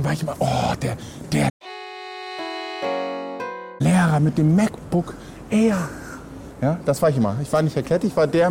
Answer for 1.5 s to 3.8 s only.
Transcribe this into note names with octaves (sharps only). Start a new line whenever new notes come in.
F#4 G#4
E4
F#3 A#3 C#4
B4 C5